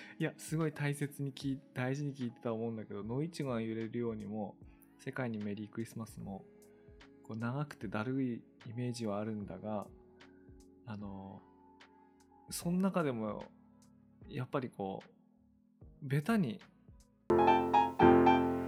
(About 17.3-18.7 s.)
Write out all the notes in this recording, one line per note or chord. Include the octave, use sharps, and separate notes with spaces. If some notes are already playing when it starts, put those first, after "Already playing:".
Already playing: F2 C3 F3 A3
G#5
G5 A5
G#5 A#5
F2 C3 F3 A3 G5 A5
G5 A5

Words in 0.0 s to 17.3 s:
いやすごい大切に聞い大事に聞いてたと思うんだけど「野いちごが揺れるようにも「世界にメリークリスマスも」こう長くてだるいイメージはあるんだがあのその中でもやっぱりこうベタに